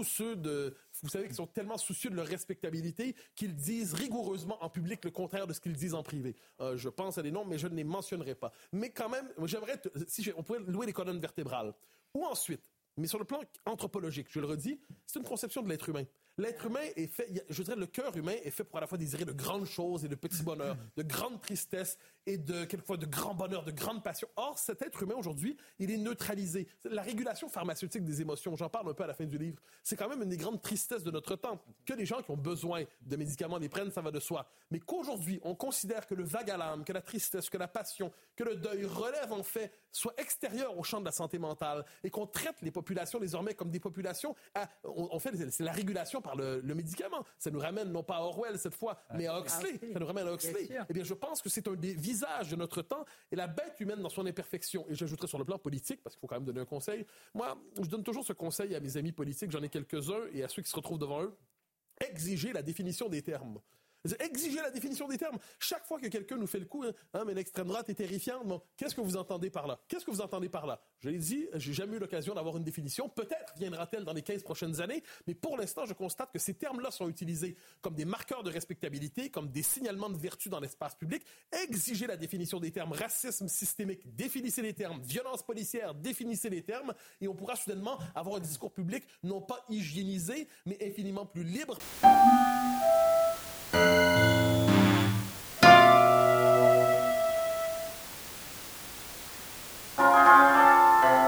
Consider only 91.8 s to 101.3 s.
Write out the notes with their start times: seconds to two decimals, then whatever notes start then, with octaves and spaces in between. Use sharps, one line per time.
92.03 A#3 G5
92.26 B3
92.81 E5
93.73 F2 F#6 C7
94.16 A2
94.67 G2
95.63 B2 F4 E5 F5 D6
99.98 C#3 F4 A#4
100.13 G#4 G5
100.25 C#4 F4
100.54 A4 D5
101.02 C3 B5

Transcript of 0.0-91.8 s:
ceux de, vous savez, qui sont tellement soucieux de leur respectabilité qu'ils disent rigoureusement en public le contraire de ce qu'ils disent en privé. Euh, je pense à des noms, mais je ne les mentionnerai pas. Mais quand même, j'aimerais, si on pourrait louer les colonnes vertébrales. Ou ensuite, mais sur le plan anthropologique, je le redis, c'est une conception de l'être humain. L'être humain est fait, je dirais, le cœur humain est fait pour à la fois désirer de grandes choses et de petits bonheurs, de grandes tristesses et de, quelquefois, de grands bonheurs, de grandes passions. Or, cet être humain, aujourd'hui, il est neutralisé. La régulation pharmaceutique des émotions, j'en parle un peu à la fin du livre, c'est quand même une des grandes tristesses de notre temps. Que les gens qui ont besoin de médicaments les prennent, ça va de soi. Mais qu'aujourd'hui, on considère que le vague à l'âme, que la tristesse, que la passion, que le deuil relève en fait, soit extérieur au champ de la santé mentale et qu'on traite les populations désormais comme des populations à, on fait, c'est la régulation par le, médicament. Ça nous ramène non pas à Orwell cette fois, ah, mais à Huxley. Ça nous ramène à Huxley. Eh bien, je pense que c'est un des visages de notre temps et la bête humaine dans son imperfection. Et j'ajouterais sur le plan politique, parce qu'il faut quand même donner un conseil. Moi, je donne toujours ce conseil à mes amis politiques, j'en ai quelques-uns, et à ceux qui se retrouvent devant eux. Exiger la définition des termes. Exiger la définition des termes. Chaque fois que quelqu'un nous fait le coup, hein, hein mais l'extrême droite est terrifiante, qu'est-ce que vous entendez par là? Qu'est-ce que vous entendez par là? Je l'ai dit, j'ai jamais eu l'occasion d'avoir une définition. Peut-être viendra-t-elle dans les 15 prochaines années, mais pour l'instant, je constate que ces termes-là sont utilisés comme des marqueurs de respectabilité, comme des signalements de vertu dans l'espace public. Exiger la définition des termes racisme systémique, définissez les termes violence policière, définissez les termes, et on pourra soudainement avoir un discours public non pas hygiénisé, mais infiniment plus libre